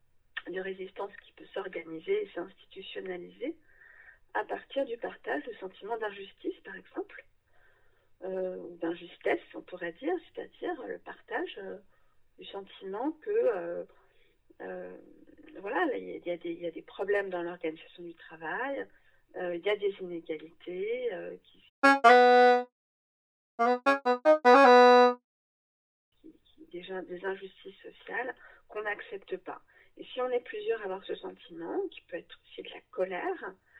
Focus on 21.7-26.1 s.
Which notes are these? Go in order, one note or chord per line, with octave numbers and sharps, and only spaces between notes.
C#4
A#3
B3
A#3
B3
C#4
B3
D#4
B3
C#4
B3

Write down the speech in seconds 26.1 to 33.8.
des, des, injustices sociales qu'on n'accepte pas. Et si on est plusieurs à avoir ce sentiment, qui peut être aussi de la colère,